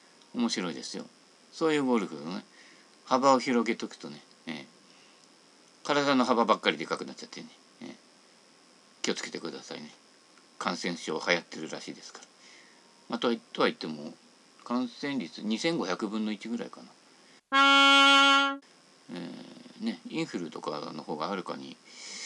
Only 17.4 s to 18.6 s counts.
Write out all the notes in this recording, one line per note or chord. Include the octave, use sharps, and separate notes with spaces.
C#4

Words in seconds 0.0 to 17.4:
面白いですよ。そういうゴルフのね幅を広げとくとね、えー、体の幅ばっかりでかくなっちゃってね、えー、気をつけてくださいね。感染症流行ってるらしいですから、まあ、とはとは言っても 感染率2500分の1ぐらいかな、